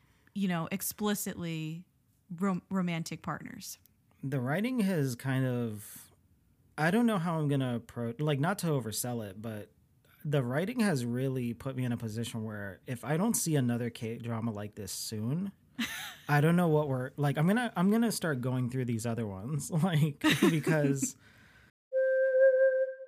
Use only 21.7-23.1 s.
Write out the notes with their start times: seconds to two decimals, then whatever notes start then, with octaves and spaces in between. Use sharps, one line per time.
21.93 C5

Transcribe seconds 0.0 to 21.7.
you know, explicitly rom- romantic partners. The writing has kind of I don't know how I'm gonna approach like not to oversell it, but the writing has really put me in a position where if I don't see another K drama like this soon, I don't know what we're like. I'm gonna I'm gonna start going through these other ones like because